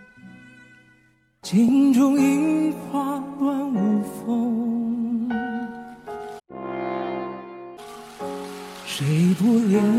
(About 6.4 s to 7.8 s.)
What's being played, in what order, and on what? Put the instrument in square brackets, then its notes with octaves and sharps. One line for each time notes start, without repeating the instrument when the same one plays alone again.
[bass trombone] C2 [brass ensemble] F4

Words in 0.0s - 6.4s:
镜中樱花乱舞风，